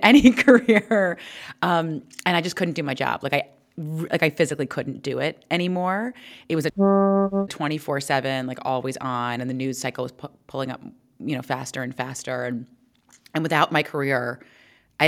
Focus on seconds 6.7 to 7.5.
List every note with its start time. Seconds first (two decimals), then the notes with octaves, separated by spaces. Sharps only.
6.77 G3
7.31 G3